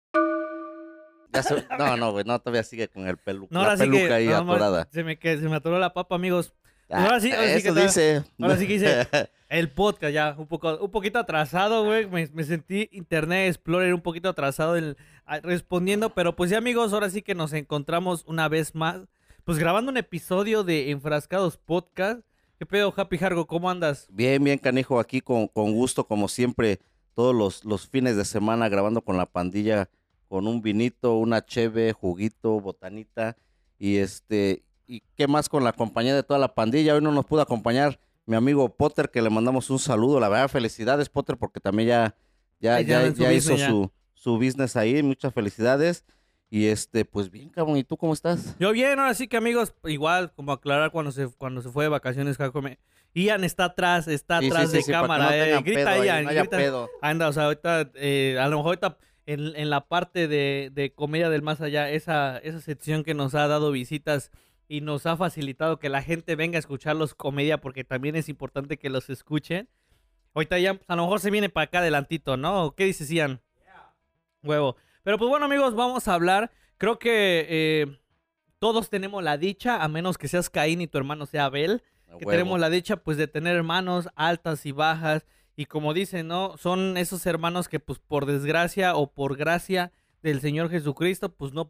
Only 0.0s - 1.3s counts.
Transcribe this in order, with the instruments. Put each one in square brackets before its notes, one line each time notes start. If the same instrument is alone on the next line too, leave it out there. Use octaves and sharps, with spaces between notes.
[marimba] E4 D#5 D6 F#6